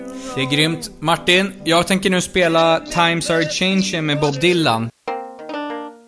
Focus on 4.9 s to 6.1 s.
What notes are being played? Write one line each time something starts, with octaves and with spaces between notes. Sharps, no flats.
A#3 C4
D#3
D#4
D4
A#3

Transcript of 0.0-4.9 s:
Det är grymt. Martin, jag tänker nu spela Times Are Changing med Bob Dylan.